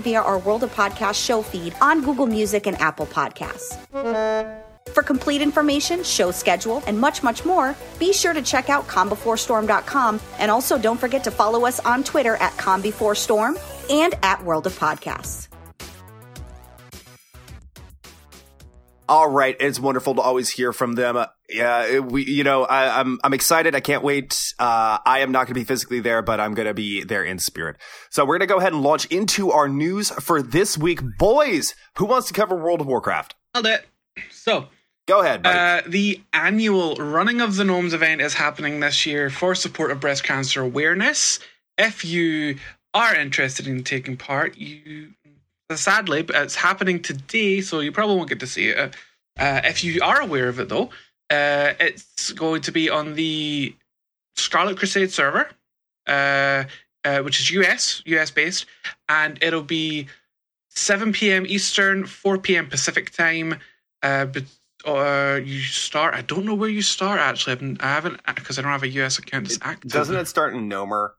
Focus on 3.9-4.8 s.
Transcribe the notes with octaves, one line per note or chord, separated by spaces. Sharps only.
C#4
A#3
A3